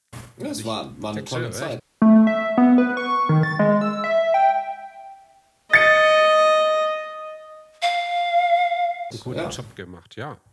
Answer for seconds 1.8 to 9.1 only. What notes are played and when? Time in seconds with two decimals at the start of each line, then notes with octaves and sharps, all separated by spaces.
2.02 A3
2.27 E5
2.58 B3
2.78 B4
2.97 C#6
3.29 D#3
3.43 A6
3.59 G#3
3.81 E6
4.04 E5
4.34 G5
5.73 D#5 A6 C#7
7.82 F5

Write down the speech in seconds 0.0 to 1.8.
Ja, es war, war eine tolle Zeit.